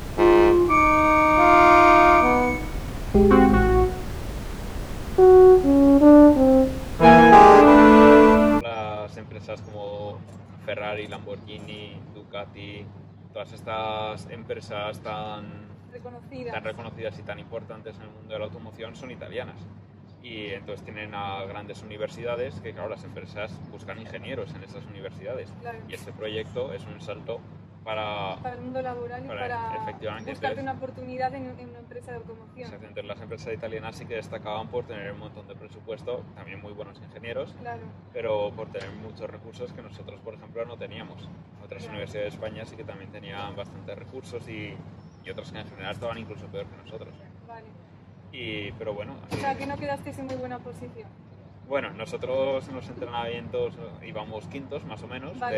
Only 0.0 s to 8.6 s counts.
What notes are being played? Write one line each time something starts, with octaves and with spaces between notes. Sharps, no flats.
G#2 F4
D#4 D6 C#7
F4
B3
A#1 G#3 G4
C4 F#4
A1 F#4
F#4
C#4
D4
C4
E3 A#3 G#5
G#3 A3 D4 G4 G#4
B4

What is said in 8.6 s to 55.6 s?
Las empresas como Ferrari, Lamborghini, Ducati, todas estas empresas tan reconocidas y tan importantes en el mundo de la automoción son italianas. Y entonces tienen a grandes universidades que, claro, las empresas buscan ingenieros en esas universidades. Claro. Y este proyecto es un salto para... para el mundo laboral y Para- efectivamente, buscarte entonces- una oportunidad en, en una empresa de automoción. Las empresas italianas sí que destacaban por tener un montón de presupuesto, también muy buenos ingenieros, Claro, pero por tener muchos recursos que nosotros, por ejemplo, no teníamos. Otras Claro. universidades de España sí que también tenían bastantes recursos y, y otras que en general estaban incluso peor que nosotros. vale. Y, pero bueno, O sea, que no quedasteis en muy buena posición. Bueno, nosotros en los entrenamientos íbamos quintos más o menos Vale.